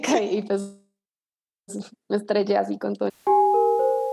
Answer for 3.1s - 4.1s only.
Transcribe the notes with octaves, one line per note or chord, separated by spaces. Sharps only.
G4 G#5
A#4
C5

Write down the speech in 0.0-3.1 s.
caí y pues me estrellé así con toda